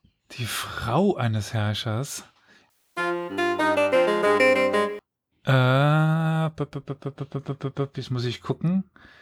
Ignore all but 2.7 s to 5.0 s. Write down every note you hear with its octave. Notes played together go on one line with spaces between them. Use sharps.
F3 F4
G2
F4
G2 D#4
D4
F3 C4
G#3
G2 G#3
C4
G3 C4
G#3